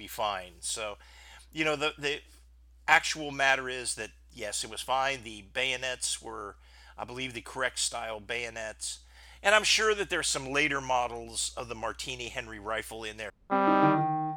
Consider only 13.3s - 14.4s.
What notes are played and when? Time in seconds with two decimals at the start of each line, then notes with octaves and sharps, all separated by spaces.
13.51 G3 C4
13.67 D#4
13.82 D#3
13.98 D#3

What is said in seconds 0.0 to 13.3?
be fine. So, you know, the the actual matter is that yes, it was fine. The bayonets were, I believe, the correct style bayonets. And I'm sure that there's some later models of the Martini Henry rifle in there,